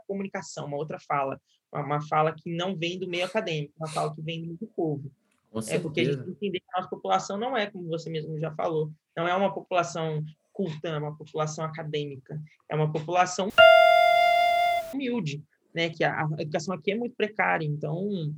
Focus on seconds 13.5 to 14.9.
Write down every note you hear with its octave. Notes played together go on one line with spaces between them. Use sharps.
E5 F5 F6 F7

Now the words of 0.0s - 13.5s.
comunicação, uma outra fala, uma, fala que não vem do meio acadêmico, uma fala que vem do povo. é porque a gente tem que entender que a nossa população não é, como você mesmo já falou, não é uma população culta, é uma população acadêmica, é uma população